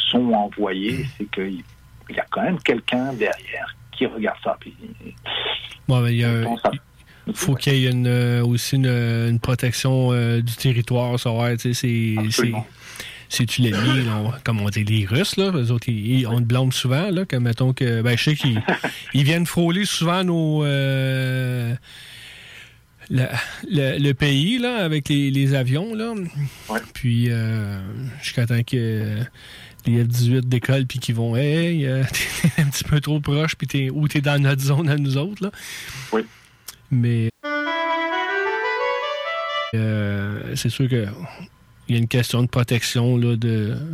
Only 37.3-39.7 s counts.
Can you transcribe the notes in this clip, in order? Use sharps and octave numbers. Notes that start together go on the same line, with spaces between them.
D4
E4
E4
F#4
G4
A4
B4
C#5
D5
E5
D5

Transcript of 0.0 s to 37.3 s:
sont envoyés, c'est qu'il il y a quand même quelqu'un derrière qui regarde ça. Puis, Bon, il y a- faut qu'il y ait une, euh, aussi une, une protection euh, du territoire. Ça, ouais, tu sais, c'est- Si tu l'as mis, là, on- comme on dit, les Russes, là, eux autres, ils, ils- on le blâme souvent, là, que mettons que. Ben, je sais qu'ils ils viennent frôler souvent nos. euh, le, le- le pays, là, avec les, les avions, là. Puis, euh, jusqu'à temps que les F-18 décollent, puis qu'ils vont, hey, euh, t'es un petit peu trop proche, puis t'es, ou t'es dans notre zone à nous autres, là. Oui. Mais